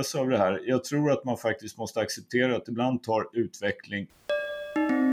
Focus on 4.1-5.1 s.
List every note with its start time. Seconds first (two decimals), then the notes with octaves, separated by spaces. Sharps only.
4.29 D5
4.76 D#4
4.89 C4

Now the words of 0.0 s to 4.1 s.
sig av det här. Jag tror att man faktiskt måste acceptera att ibland tar utveckling